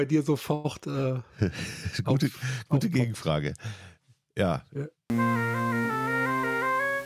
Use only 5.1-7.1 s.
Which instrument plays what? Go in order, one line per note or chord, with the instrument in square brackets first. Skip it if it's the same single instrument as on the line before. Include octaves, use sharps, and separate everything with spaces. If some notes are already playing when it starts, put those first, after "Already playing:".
Already playing: [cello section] A#2
[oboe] C5
A#4
C5
A#4
[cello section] C3 [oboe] A4
[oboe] A#4
C5
A#4
C5
C#5